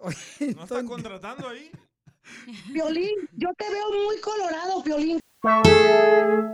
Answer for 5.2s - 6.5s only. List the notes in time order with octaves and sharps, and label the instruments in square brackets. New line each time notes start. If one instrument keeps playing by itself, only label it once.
[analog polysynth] A3 E5 [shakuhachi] C#6
[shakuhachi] G#4 [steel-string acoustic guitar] A4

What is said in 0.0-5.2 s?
¿No está contratando ahí? Piolín, yo te veo muy colorado, Piolín.